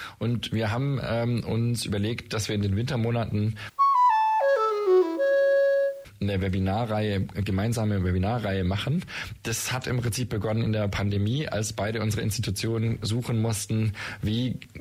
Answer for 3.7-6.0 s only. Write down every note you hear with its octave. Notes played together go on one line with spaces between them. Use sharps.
C#6
B5
A5
C#5
A4
G#4
F#4
E4
C#5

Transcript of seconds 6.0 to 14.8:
eine Webinarreihe, gemeinsame Webinarreihe machen. Das hat im Prinzip begonnen in der Pandemie, als beide unsere Institutionen suchen mussten, wie